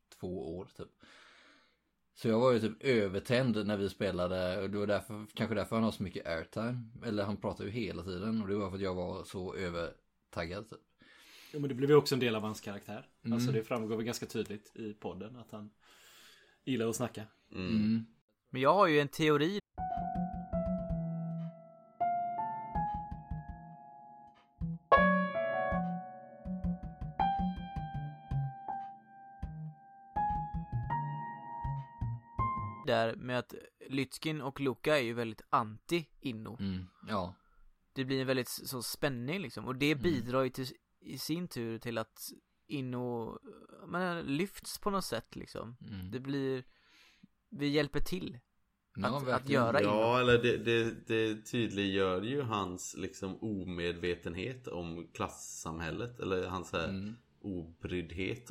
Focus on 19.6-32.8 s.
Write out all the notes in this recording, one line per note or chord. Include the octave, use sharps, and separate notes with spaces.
E3 F#5
F5
F3
F#5
F3
F3
F3 E5
F#3
F3
E3
F5
A5
E3 G#5
E3
D#3
D#3
E3
E3
C#5
F#3 D5
E5
F#5
F3 F#5
F#3
F3
E3
D#3
F3 G5
F#3
F3
D#3
D3
C#3
G5
D#3
E3 G#5
E3
D#3
E3
A#2
C#3
D3 A#5
C#3
A#2
A2 C6
G#2